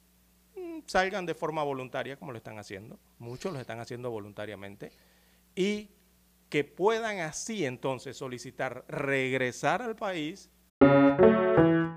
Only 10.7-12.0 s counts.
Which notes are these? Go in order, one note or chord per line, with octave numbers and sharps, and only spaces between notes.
C#3
F#3 A3
E3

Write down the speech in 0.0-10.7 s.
mm, salgan de forma voluntaria, como lo están haciendo, muchos lo están haciendo voluntariamente, y que puedan así entonces solicitar regresar al país,